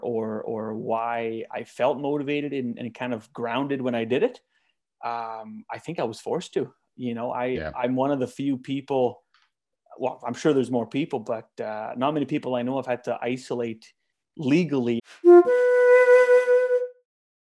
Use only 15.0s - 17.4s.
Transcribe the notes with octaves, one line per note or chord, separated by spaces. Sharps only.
F4
B4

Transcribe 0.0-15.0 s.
or or why I felt motivated and, and kind of grounded when I did it. Um, I think I was forced to. You know, I yeah. I'm one of the few people well, I'm sure there's more people, but uh, not many people I know have had to isolate legally